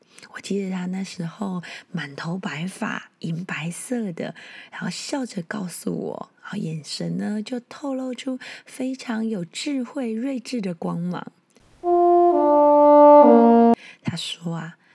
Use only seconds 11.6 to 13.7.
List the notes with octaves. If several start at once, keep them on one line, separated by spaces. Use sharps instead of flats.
F4
D4
A#3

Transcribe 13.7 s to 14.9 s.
她说啊